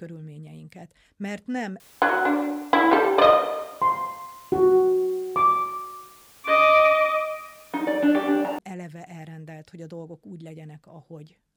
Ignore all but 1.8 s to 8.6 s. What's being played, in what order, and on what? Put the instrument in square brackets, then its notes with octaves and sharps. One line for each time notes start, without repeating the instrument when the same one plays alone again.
[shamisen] F#3
D4
E4
G4 A4
D5 D#5
[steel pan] C6
F#4
D6
[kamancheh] D#5 D6
[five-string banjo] D#4
D5
D4
G4
D4
A#5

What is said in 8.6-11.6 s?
eleve elrendelt, hogy a dolgok úgy legyenek, ahogy